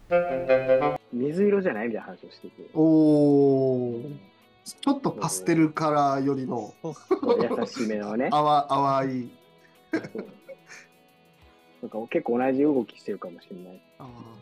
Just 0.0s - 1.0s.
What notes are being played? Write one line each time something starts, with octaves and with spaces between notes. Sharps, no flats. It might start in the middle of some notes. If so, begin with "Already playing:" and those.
F3
C3
C3
C3
D3